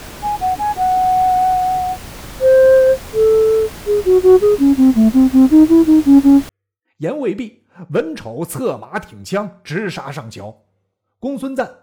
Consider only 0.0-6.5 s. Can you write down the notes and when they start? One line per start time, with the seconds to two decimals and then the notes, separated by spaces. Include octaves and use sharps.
0.23 G#5
0.41 F#5
0.59 G#5
0.77 F#5
2.41 C5
3.14 A4
3.87 G#4
4.05 F#4
4.23 F#4
4.41 G#4
4.59 C#4
4.77 C4
4.95 A3
5.14 C4
5.32 C4
5.51 D#4
5.69 E4
5.86 D#4
6.05 C#4
6.24 C#4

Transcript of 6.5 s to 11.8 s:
言未毕，文丑策马挺枪直杀上桥。公孙瓒